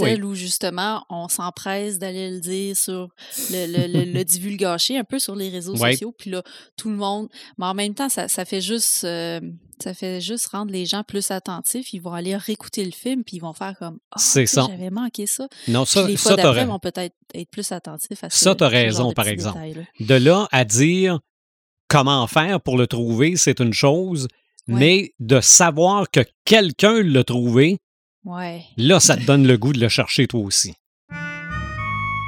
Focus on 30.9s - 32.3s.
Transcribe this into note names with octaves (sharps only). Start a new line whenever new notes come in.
E3 D4
C#2 A2 D#5
G#1 C#6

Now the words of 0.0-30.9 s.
celle où justement on s'empresse d'aller le dire sur le, le, le, le divulgacher un peu sur les réseaux Ouais. sociaux, puis là, tout le monde. Mais en même temps, ça, ça fait juste euh, ça fait juste rendre les gens plus attentifs. Ils vont aller réécouter le film, puis ils vont faire comme Ah, tu ça. J'avais manqué ça. Non, Puis ça, les ça fois d'après vont peut-être être plus attentifs à ce Ça, t'as ce genre raison, par exemple. De là à dire comment faire pour le trouver, c'est une chose, Ouais. mais de savoir que quelqu'un l'a trouvé, Ouais. là, ça te donne le goût de le chercher toi aussi.